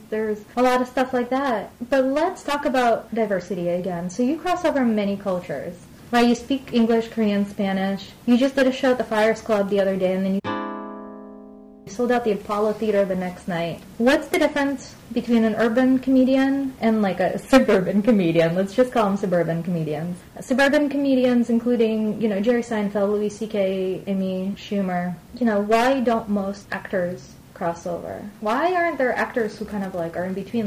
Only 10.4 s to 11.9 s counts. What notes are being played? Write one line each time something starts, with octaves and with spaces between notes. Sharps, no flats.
G#3 C4 D4 E4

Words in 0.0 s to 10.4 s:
There's a lot of stuff like that. But let's talk about diversity again. So you cross over many cultures. Right, you speak English, Korean, Spanish. You just did a show at the Friars Club the other day, and then you